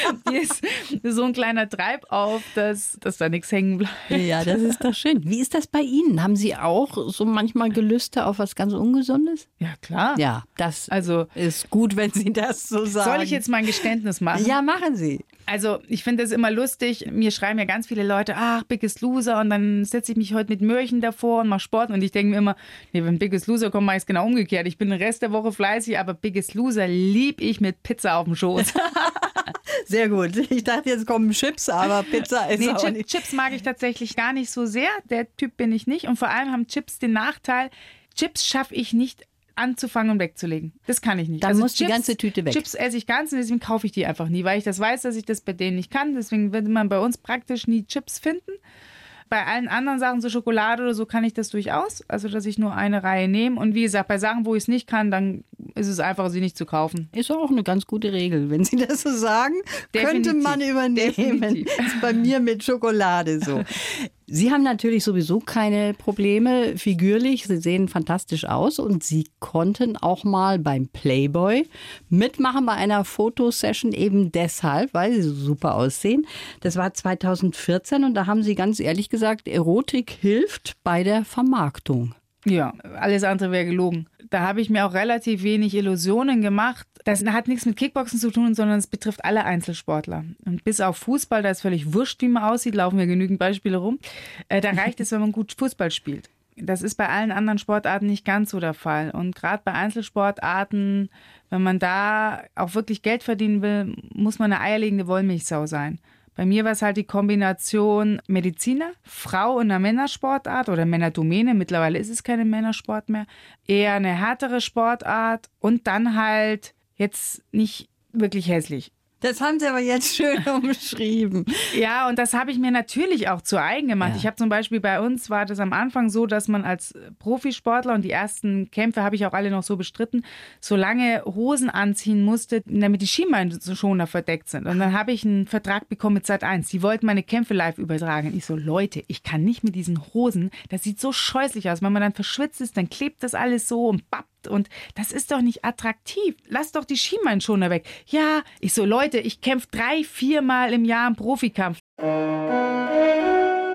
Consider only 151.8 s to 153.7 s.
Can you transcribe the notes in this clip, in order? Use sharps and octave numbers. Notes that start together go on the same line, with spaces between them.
D#3
B3
D#4
F#4